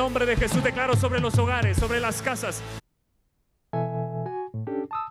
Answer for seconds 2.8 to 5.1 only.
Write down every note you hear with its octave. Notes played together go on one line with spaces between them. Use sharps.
B2 E3 A4 E5 G#5
F#4 G#5
A2
C#4 D4 G4 A4
A5 D#6 E6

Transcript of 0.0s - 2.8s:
nombre de Jesús, declaro sobre los hogares, sobre las casas,